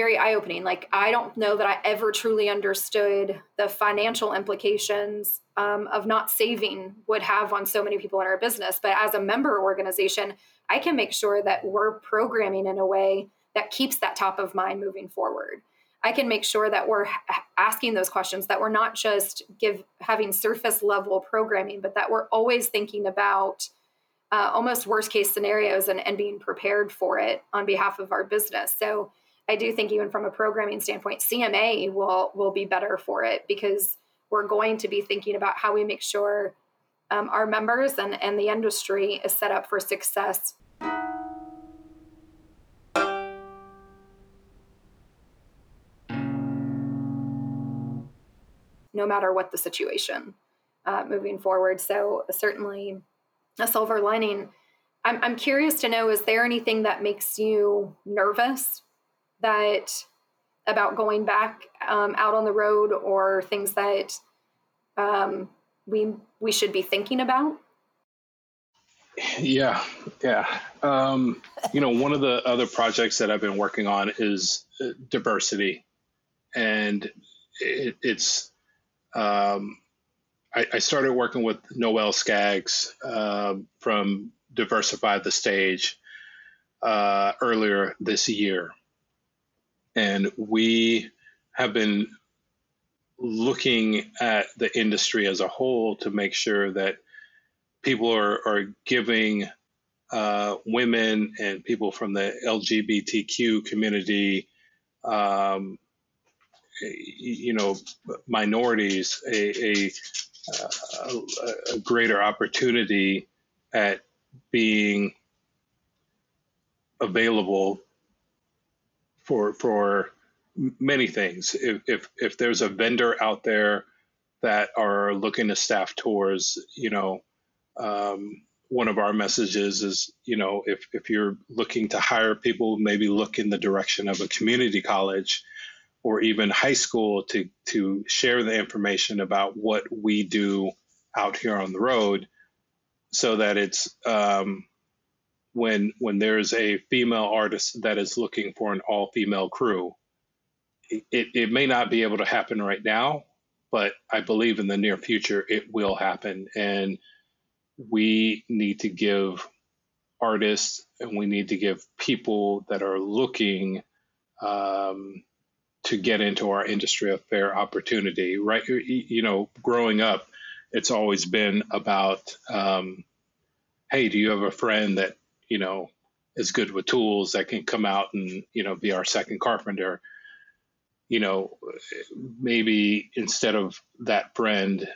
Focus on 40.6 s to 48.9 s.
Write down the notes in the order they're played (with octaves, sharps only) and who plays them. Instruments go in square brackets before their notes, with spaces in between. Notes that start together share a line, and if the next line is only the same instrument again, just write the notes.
[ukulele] D#4 E4 B4 F#5
[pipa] G3 G4
[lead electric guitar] A#2 C#3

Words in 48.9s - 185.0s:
no matter what the situation uh, moving forward. So certainly a silver lining. I'm, I'm curious to know, is there anything that makes you nervous that about going back um, out on the road or things that um, we we should be thinking about? Yeah, yeah. Um, you know, one of the other projects that I've been working on is uh, diversity, and it, it's. Um, I, I, started working with Noelle Scaggs uh, from Diversify the Stage uh, earlier this year, and we have been looking at the industry as a whole to make sure that people are, are giving uh, women and people from the LGBTQ community, um, you know, minorities a, a, a, greater opportunity at being available for for many things. If, if, if there's a vendor out there that are looking to staff tours, you know, um, one of our messages is, you know, if, if you're looking to hire people, maybe look in the direction of a community college or even high school to, to share the information about what we do out here on the road so that it's um, when when there's a female artist that is looking for an all female crew it, it may not be able to happen right now, but I believe in the near future it will happen. And we need to give artists and we need to give people that are looking um, to get into our industry a fair opportunity. Right? You know, growing up, it's always been about, um, hey, do you have a friend that you know is good with tools that can come out and you know be our second carpenter? you know, maybe instead of that friend,